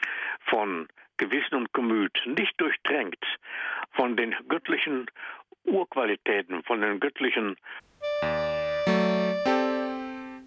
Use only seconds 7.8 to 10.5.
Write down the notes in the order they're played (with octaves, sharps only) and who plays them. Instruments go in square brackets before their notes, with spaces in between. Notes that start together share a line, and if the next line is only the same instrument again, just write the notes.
[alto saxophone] D5
[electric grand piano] D#2
F#3 A3
C4 G4 A4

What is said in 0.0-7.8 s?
von Gewissen und Gemüt, nicht durchdrängt von den göttlichen Urqualitäten, von den göttlichen